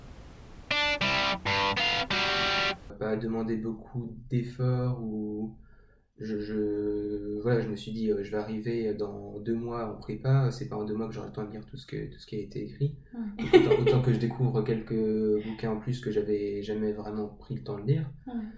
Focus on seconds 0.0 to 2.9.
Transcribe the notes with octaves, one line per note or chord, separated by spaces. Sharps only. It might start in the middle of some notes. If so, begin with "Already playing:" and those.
D4
G3 E4
G2
B3 F5
G3 F#4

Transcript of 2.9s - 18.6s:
pas demandé beaucoup d'efforts ou je, je, voilà, je me suis dit, euh, je vais arriver dans deux mois en prépa. C'est pas en deux mois que j'aurai le temps de lire tout ce que tout ce qui a été écrit. Ouais. Autant, autant que je découvre quelques bouquins en plus que j'avais jamais vraiment pris le temps de lire. Ouais.